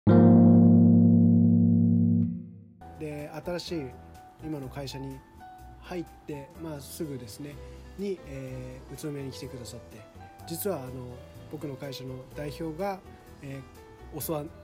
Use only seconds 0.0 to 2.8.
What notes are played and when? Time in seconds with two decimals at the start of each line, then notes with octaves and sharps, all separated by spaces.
0.07 G#2 F3 A#3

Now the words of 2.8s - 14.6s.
で新しい今の会社に入って、まあ、すぐですねに、えー、宇都宮に来てくださって実はあの僕の会社の代表が、えー、お世話